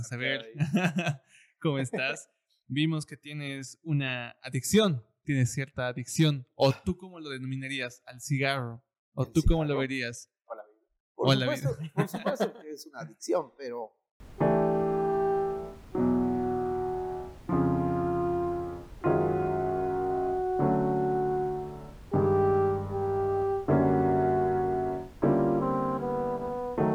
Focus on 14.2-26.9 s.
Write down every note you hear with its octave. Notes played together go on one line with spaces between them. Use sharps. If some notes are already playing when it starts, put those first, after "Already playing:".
E3 A3 D4 G4
E2 B2 F#3 F#4
F2 C#3 F3 F4
F#2 D#3 G#3 C#4 F4 F#4
D3 F#3 A3 C#4
G2 D#3 G#3 G4
G4
F#2 D3 G3 A#3 C#4 F#4
D3 G3 A#3 C#4 E4 F4
C4
B3
B3
D#3 F#3 A3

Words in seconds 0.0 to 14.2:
saber cómo estás, vimos que tienes una adicción, tienes cierta adicción, o tú cómo lo denominarías al cigarro, o tú cómo lo verías. Por, supuesto, por supuesto que es una adicción, pero